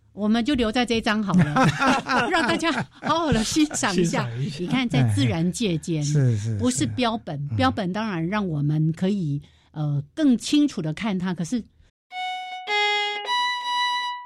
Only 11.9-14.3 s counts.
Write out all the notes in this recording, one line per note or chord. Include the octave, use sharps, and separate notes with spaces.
F#5
G#4
B5
B5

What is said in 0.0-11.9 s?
我们就留在这张好了，让大家好好的欣赏一下。你看，在自然界间，是是，不是标本？标本当然让我们可以呃更清楚的看它，可是。